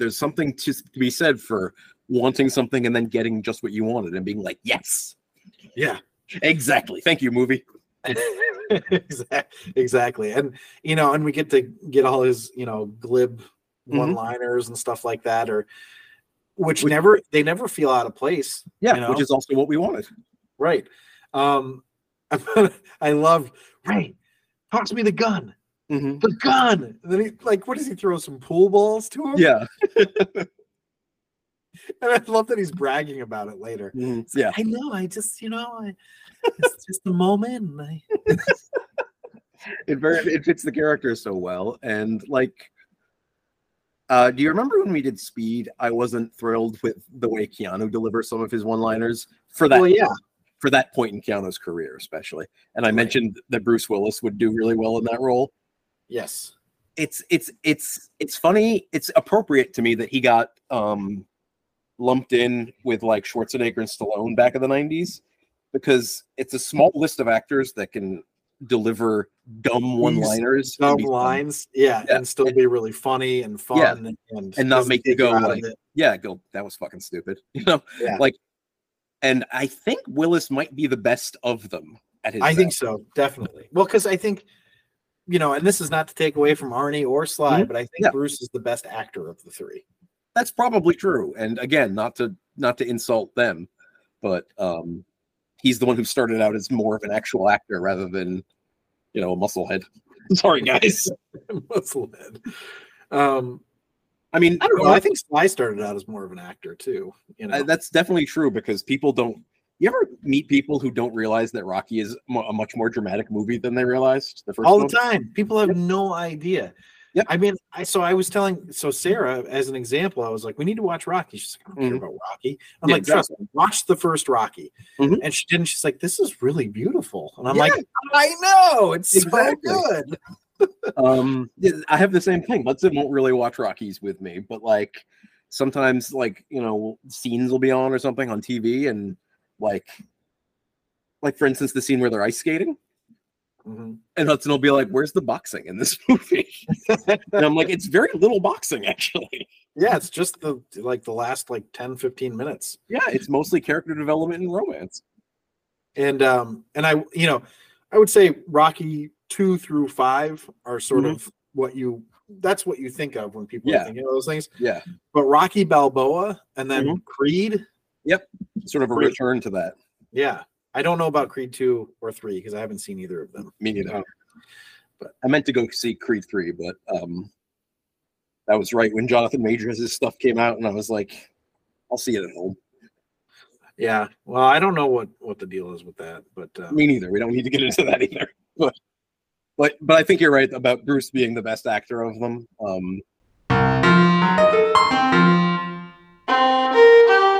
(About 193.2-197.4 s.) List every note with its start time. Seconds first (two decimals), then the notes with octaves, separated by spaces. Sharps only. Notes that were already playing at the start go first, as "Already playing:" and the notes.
193.50 C2
193.83 F3
194.22 F#3
194.38 D#5
194.53 A4
194.75 C6
194.91 C4
195.12 F3
196.28 C4
196.73 A#4
197.08 G4